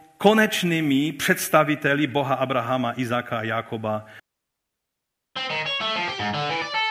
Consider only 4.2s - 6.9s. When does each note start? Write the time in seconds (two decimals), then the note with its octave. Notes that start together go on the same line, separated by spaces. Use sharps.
5.36 C4
5.50 D#3
5.66 C#5
5.81 A3
5.96 F3
6.08 G4
6.19 G#2
6.34 D3
6.49 E3
6.61 D5
6.74 A4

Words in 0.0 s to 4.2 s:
konečnými představiteli Boha Abrahama, Izáka a Jakoba